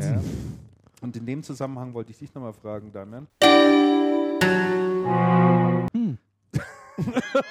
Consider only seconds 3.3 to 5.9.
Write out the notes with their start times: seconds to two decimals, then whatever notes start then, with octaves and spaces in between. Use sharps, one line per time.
3.42 D4 E4 G4 D5 F#5
4.41 F#3 F#4 A5
5.05 B2 F3 F#4 G#5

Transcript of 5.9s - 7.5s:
Hm.